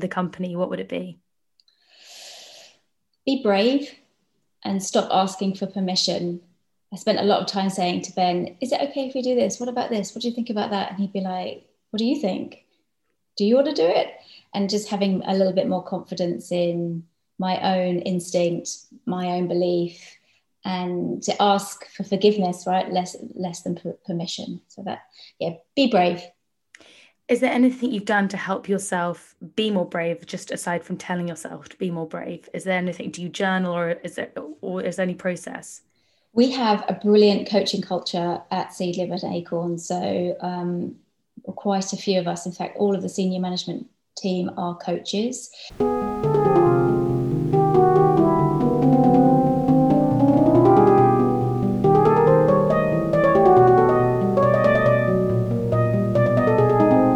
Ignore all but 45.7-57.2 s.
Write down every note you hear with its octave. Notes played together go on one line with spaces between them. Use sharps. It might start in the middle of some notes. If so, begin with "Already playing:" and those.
B3 G#4
G#3
D3 A4
G#4
F3 G4
F4
C3
G#3
C3
D#3
D#3 G4
A#3 F#4
D#3 G4
G3 E4
D3
A#3 B3
D3 C4
B3
F#3 B3
C4
D#3
B3
D#3 C4
G#3 D4
B2
C#4
D4
B3 D#4
E4
B2 F4
G4
G3 G#4
G4
B2 G4
B3
B2
G3
D#3 G4
G#4
A#3 A4
A#4
D#3 C5
G3 C#5
A3 D#5
E3
E3 D5
C#5
A3 G4
F#4
B2 F#4
F#4
B3 A4
D#5
B2
G3
C#5
B2 D5
D#5
A3 D5
D#5
B2 D5
F#3
A#2
A#3
A#2 D#5
G3
B2 D5
D5
B3 D#5
A4
B2 G#4
G#4
G#3 D#4
C4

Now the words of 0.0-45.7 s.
the company, what would it be? Be brave and stop asking for permission. I spent a lot of time saying to Ben, Is it okay if we do this? What about this? What do you think about that? And he'd be like, What do you think? Do you want to do it? And just having a little bit more confidence in my own instinct, my own belief, and to ask for forgiveness, right? Less less than permission. So that yeah, be brave. Is there anything you've done to help yourself be more brave, just aside from telling yourself to be more brave? Is there anything, do you journal or is there, or is there any process? We have a brilliant coaching culture at Seed Seedlip at Acorn. So, um, quite a few of us, in fact, all of the senior management team are coaches.